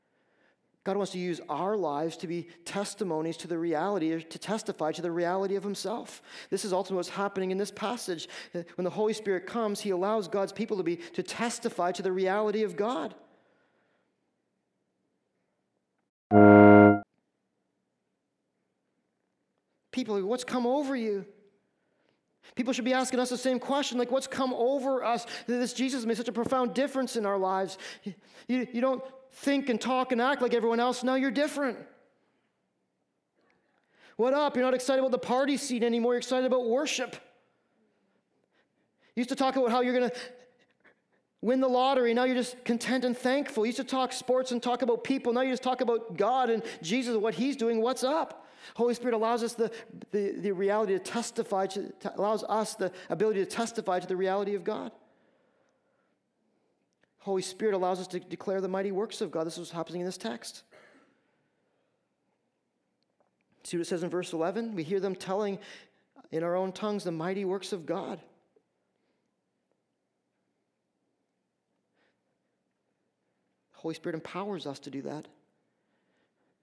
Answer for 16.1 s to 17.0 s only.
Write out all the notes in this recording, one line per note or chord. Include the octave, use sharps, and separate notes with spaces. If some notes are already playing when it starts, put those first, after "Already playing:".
G#2 F5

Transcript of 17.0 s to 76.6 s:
People, what's come over you? People should be asking us the same question, like, what's come over us? That this Jesus made such a profound difference in our lives. You, you don't think and talk and act like everyone else. Now you're different. What up? You're not excited about the party scene anymore. You're excited about worship. You used to talk about how you're going to win the lottery. Now you're just content and thankful. You used to talk sports and talk about people. Now you just talk about God and Jesus and what He's doing. What's up? Holy Spirit allows us the, the, the reality to testify, to, to, allows us the ability to testify to the reality of God. Holy Spirit allows us to declare the mighty works of God. This is what's happening in this text. See what it says in verse 11? We hear them telling in our own tongues the mighty works of God. Holy Spirit empowers us to do that.